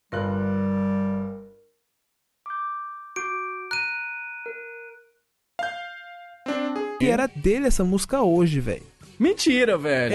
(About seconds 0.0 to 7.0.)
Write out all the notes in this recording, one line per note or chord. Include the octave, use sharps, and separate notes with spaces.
G1 G3 F4 A#4 F#6
D6 G6
F#4 D6 G6 D7
A#5 F#6 D#7
A#4
F5 G6
C4 D4
G#4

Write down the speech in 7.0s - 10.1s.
que era dele essa música hoje, velho. Mentira, velho.